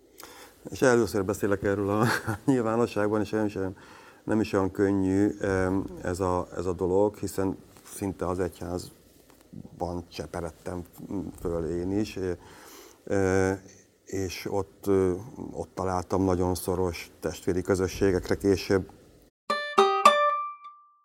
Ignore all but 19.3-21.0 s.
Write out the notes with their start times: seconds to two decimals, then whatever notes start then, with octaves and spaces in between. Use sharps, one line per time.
19.50 D5
19.78 G4 D#6
20.05 D5 D6